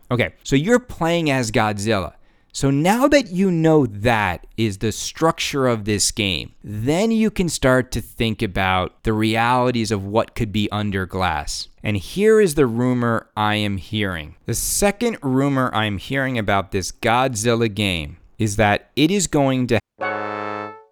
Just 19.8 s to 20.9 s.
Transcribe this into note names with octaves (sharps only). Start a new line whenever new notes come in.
G#2 A4 C#5 F#5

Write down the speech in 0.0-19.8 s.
Okay, so you're playing as Godzilla. So now that you know that is the structure of this game, then you can start to think about the realities of what could be under glass. And here is the rumor I am hearing. The second rumor I'm hearing about this Godzilla game is that it is going to